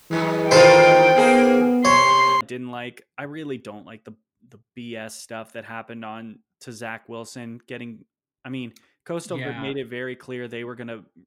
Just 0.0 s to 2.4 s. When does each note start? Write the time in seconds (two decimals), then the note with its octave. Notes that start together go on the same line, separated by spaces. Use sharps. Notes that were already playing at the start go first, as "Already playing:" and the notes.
0.11 F#2 E3 G#3
0.51 D#3 F4 A4 B4 C5 G5
1.16 A#3 B3 G#4
1.85 C3 C#5 C6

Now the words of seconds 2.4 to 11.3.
didn't like. I really don't like the the BS stuff that happened on to Zach Wilson getting. I mean, Coastal yeah. made it very clear they were going to